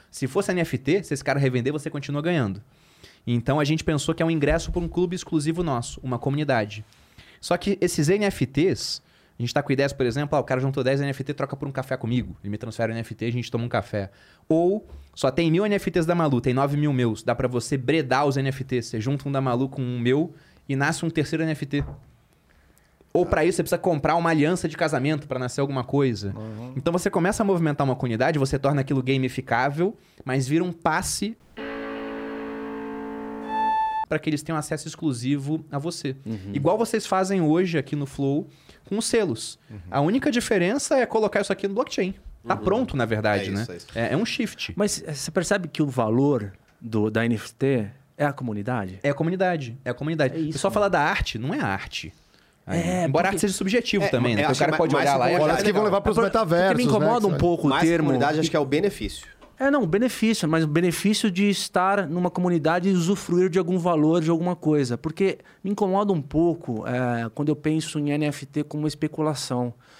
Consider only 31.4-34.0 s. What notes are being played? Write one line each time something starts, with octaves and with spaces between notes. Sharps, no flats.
A3 C#4
A5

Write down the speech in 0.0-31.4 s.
Se fosse NFT, se esse cara revender, você continua ganhando. Então a gente pensou que é um ingresso para um clube exclusivo nosso, uma comunidade. Só que esses NFTs, a gente tá com ideias, por exemplo, ah, o cara juntou 10 NFT, troca por um café comigo. Ele me transfere o NFT, a gente toma um café. Ou só tem mil NFTs da Malu, tem 9 mil meus. Dá pra você bredar os NFTs. Você junta um da Malu com um meu e nasce um terceiro NFT. Ou pra isso você precisa comprar uma aliança de casamento pra nascer alguma coisa. Então você começa a movimentar uma comunidade, você torna aquilo gamificável, mas vira um passe